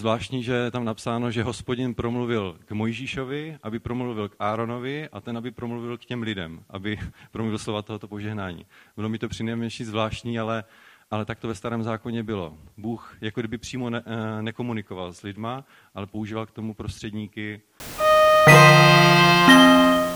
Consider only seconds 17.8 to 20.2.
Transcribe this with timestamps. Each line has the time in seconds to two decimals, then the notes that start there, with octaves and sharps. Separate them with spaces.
18.01 D#5
18.47 D3 F3 C5 B6 D#7
19.48 C4 D#5 A#6 G7